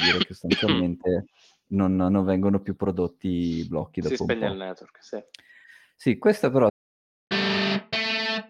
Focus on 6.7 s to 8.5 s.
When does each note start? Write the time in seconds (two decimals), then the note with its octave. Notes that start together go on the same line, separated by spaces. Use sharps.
7.32 G3 A3
7.93 A3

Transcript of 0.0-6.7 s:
dire che sostanzialmente non, non vengono più prodotti blocchi dopo si spegne il network, sì. Sì, questo però